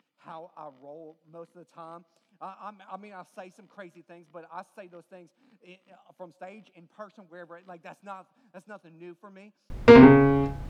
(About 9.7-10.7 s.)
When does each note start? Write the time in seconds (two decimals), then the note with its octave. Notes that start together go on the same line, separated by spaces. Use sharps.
9.88 A#3
9.95 C3
10.03 C#3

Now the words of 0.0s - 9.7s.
how I roll most of the time. I, I mean, I say some crazy things, but I say those things from stage, in person, wherever. Like that's not that's nothing new for me.